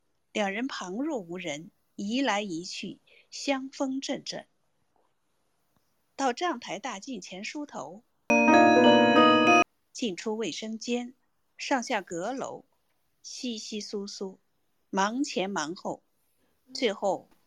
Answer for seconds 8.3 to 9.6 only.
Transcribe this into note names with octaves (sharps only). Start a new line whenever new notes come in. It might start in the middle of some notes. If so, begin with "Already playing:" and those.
Already playing: A#3 D4 D#7
D#4
D4 F4 G#6
B3
A#3 D4 F#7
B3 D#4 D#6
F4 D#7